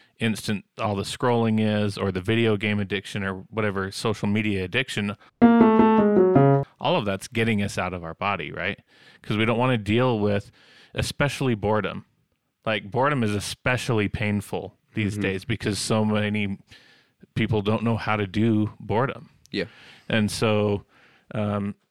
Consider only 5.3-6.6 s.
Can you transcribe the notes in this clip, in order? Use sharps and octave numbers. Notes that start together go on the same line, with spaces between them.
A#3
A3
A3
G#3
F#3
C#3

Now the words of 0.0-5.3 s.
instant all the scrolling is, or the video game addiction, or whatever social media addiction.